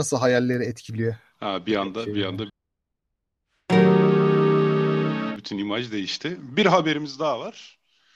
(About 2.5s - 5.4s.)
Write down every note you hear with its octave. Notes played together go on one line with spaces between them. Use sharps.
D#3 F#3 A3 C#4 D#4 G4 A#4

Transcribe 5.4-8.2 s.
bütün imaj değişti. Bir haberimiz daha var.